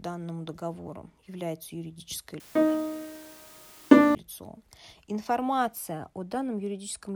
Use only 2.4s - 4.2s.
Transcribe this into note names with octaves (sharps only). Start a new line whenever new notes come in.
D#4
D4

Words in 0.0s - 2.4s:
данному договору является юридическое